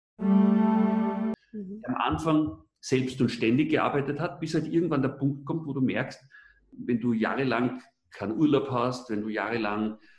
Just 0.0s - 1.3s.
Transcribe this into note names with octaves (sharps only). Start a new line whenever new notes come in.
G3 A3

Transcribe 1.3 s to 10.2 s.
mhm. am Anfang selbst und ständig gearbeitet hat, bis halt irgendwann der Punkt kommt, wo du merkst, wenn du jahrelang keinen Urlaub hast, wenn du jahrelang